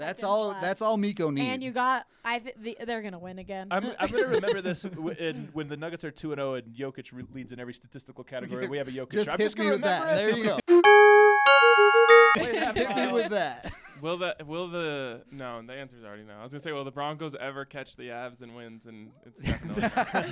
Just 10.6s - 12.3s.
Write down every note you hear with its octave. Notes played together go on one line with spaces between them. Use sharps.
F4
G#4 G#5 C#6 G#6 C#7
C#5 C#6 F6 C#7 F7
A#4
G#4
A#4
A#4 D#6 A#6 C#7